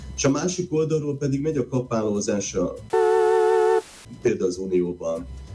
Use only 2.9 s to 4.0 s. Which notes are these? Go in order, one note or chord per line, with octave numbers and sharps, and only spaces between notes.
F#4 A4